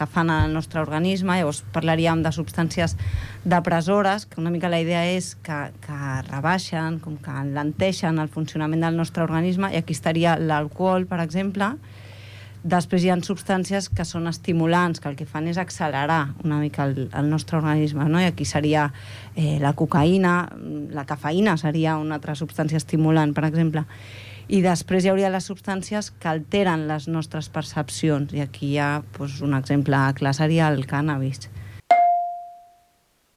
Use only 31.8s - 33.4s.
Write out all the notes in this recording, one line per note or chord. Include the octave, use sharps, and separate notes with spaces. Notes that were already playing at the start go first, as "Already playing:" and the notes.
F5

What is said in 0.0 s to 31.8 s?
que fan al nostre organisme, llavors parlaríem de substàncies depressores, que una mica la idea és que, que rebaixen, com que enlenteixen el funcionament del nostre organisme, i aquí estaria l'alcohol, per exemple, Després hi ha substàncies que són estimulants, que el que fan és accelerar una mica el, el nostre organisme, no? i aquí seria eh, la cocaïna, la cafeïna seria una altra substància estimulant, per exemple. I després hi hauria les substàncies que alteren les nostres percepcions, i aquí hi ha doncs, un exemple clar seria el cànnabis.